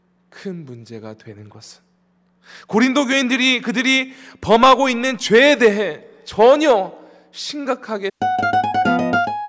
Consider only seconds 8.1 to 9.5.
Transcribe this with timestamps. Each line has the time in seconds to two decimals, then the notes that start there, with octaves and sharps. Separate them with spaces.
8.22 F#5
8.38 F#5
8.42 F5
8.53 F#5
8.63 G#5
8.74 F#5
8.85 F3 B3 F5
8.99 D#5
9.13 F5
9.27 G#5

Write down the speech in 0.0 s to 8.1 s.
큰 문제가 되는 것은 고린도 교인들이 그들이 범하고 있는 죄에 대해 전혀 심각하게